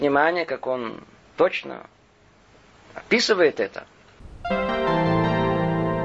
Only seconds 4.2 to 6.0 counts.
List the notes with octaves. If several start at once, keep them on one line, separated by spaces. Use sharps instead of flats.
F5
G3 C5 E5
A#3 G5 A#5
E3 A5 C6
A2 A5 C6
G3 G5 A#5
A#3
E3
A2